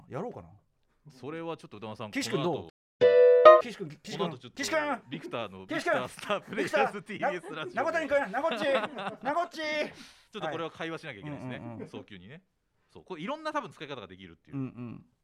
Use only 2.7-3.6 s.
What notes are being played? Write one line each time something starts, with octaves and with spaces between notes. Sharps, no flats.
B4 D5 E5
F4 D#5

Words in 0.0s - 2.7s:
やろうかなそれはちょっと歌間さん岸君どう？